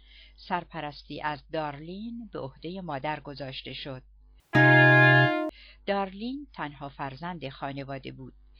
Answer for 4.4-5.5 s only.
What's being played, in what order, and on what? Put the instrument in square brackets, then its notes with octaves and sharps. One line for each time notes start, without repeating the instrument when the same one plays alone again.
[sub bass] C3 [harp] D#4 [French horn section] F4 [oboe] G#5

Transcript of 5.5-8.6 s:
دارلین تنها فرزند خانواده بود.